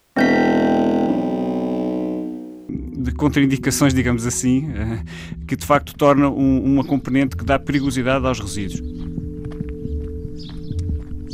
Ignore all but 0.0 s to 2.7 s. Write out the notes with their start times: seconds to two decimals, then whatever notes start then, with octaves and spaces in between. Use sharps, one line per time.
0.16 E1 C4 G6 B6
1.08 B1